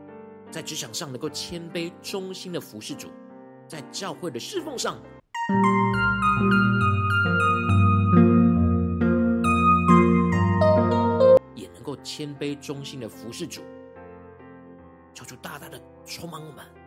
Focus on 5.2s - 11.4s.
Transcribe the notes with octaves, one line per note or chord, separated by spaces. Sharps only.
A#5
A#2 G3
C6
C2 F6
D#6
A#2 G3
F6
G2 D#6
F6
F3 A#3
D#6
G2 D#6
F3 A#3
F2
F3 A#3
F2 D#6
F3 A#3 C6
G2 A#5
D#5
F3 A#3
A#4
C5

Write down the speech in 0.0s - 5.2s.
在职场上能够谦卑忠心的服侍主，在教会的侍奉上